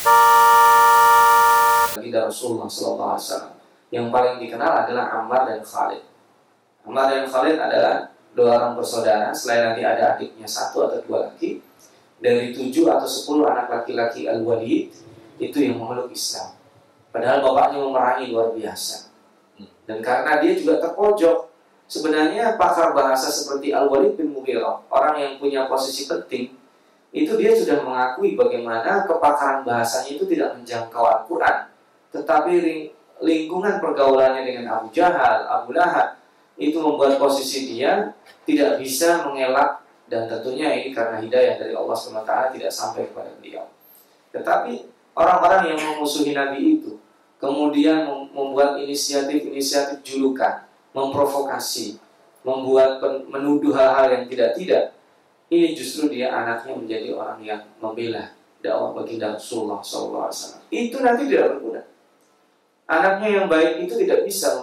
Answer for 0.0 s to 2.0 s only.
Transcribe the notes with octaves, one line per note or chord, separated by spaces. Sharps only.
A#4 D5